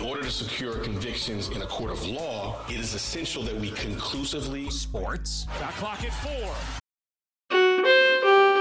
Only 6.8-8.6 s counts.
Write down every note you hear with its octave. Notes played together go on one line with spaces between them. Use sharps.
F#4
C5
G4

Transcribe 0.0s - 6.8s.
order to secure convictions in a court of law, it is essential that we conclusively. Sports. Got clock at four.